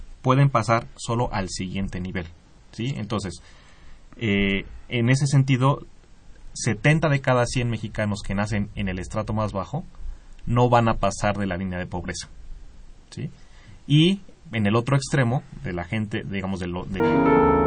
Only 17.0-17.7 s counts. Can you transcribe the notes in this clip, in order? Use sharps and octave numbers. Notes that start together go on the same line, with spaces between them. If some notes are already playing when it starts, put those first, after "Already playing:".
Already playing: G1 E3 A#4
C#3
A4
D2